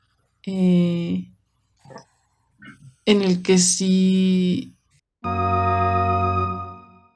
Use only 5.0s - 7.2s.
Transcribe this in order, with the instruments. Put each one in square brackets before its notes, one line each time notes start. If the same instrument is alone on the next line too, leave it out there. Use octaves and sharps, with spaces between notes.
[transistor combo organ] F#2 D#6 [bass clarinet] A#3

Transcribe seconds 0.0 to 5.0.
eh, en el que sí